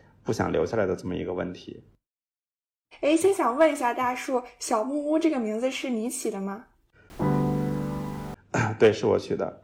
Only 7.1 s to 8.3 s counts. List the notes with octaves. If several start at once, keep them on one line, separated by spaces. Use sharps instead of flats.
D2 D3 G3 B3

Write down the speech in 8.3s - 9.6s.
对，是我取的。